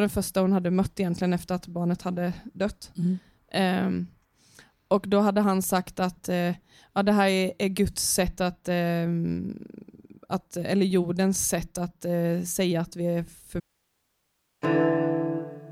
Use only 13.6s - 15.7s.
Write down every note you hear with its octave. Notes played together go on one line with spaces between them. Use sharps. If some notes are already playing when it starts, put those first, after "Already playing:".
D3 E3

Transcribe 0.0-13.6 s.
den första hon hade mött egentligen efter att barnet hade dött. Mm. Ehm, och då hade han sagt att eh, ja, det här är, är Guds sätt att, ehm, att, eller jordens sätt att eh, säga att vi är för